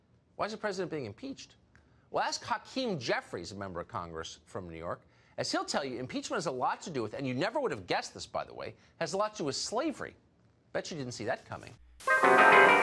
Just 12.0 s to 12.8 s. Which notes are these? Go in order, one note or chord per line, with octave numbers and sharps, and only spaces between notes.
C5 D#5
F#2 C3 F#3 B3
F3 G#3 A3 C4 D#4
C3 F3 G3 G#4 B4 F#5
G2 A#4